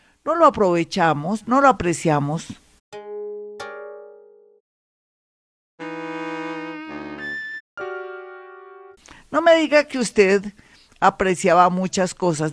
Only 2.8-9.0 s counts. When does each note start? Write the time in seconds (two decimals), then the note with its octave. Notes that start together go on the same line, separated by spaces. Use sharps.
2.93 G#3
3.60 G4 G#4 A#4 C#5 D5
5.80 E3 D#4
6.88 D2
7.20 A6
7.77 F#4 G4 D5 F6